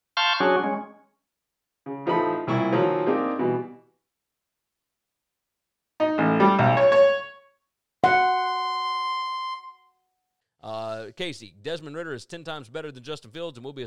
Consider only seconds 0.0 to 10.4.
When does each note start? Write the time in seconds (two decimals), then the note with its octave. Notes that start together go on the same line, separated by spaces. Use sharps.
0.17 F5 A5 C6 C#6 F6 G6
0.40 F#3 C#4 D4 F#4 G#4
0.64 G#3 C#4
1.86 C#3
2.06 A1 F3 D#4 A4 B5
2.47 C2 A#2 E4 C#6
2.72 A#2 D#3 F3 F#3
3.06 A#3 C4 D4 D#4 G4 G#4
3.39 B2 E3 G3
6.00 D#4
6.18 A1
6.40 G3
6.59 B1
6.77 C#5
6.92 C#5
8.04 F#5 C6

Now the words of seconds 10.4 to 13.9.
Uh, Casey, Desmond Ridder is 10 times better than Justin Fields and will be a